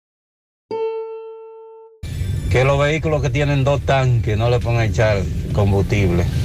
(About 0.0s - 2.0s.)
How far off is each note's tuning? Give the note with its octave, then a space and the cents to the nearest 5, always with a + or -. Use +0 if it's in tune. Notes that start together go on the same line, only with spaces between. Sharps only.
A4 +25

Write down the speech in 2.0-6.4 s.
Que los vehículos que tienen dos tanques no le pongan a echar combustible